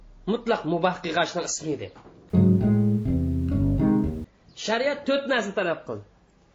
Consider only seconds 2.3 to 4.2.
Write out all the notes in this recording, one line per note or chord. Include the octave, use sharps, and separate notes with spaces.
G#2 C#3 F#3 G#3
A2 G#3
E2 C3
G1 C#4
C3 D#3 G#3
D#2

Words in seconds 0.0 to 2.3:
mutlaq mubah qilgan ismi edi.